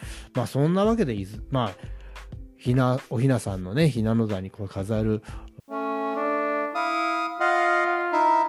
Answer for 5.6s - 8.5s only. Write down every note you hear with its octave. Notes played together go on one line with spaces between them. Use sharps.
A3 C#4
D4
E4 F5 D#6
F4 D#5 F5 F#5
D#4 E4 E5